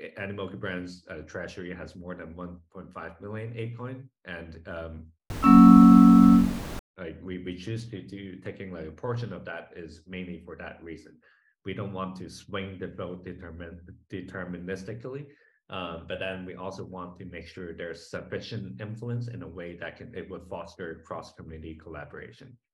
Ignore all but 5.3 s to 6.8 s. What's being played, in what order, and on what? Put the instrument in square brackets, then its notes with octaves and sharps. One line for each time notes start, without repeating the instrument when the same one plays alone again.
[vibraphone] F#3 A#3 C#4 E6